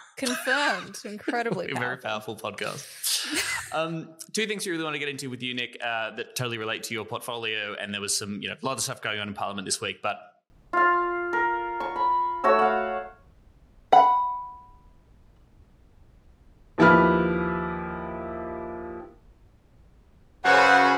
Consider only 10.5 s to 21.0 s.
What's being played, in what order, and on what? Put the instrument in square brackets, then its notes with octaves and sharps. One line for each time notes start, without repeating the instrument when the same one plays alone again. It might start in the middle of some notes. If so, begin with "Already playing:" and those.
[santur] F4 F5
A#4
C#6
B5
A3 F#4 C#5 E6
F5 F#5
[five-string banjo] F#5 B5
[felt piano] D#2 F3 E4 G4 B4 F6
[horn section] F#2 C#3 F#4 [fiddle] B4 C5 [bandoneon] F#5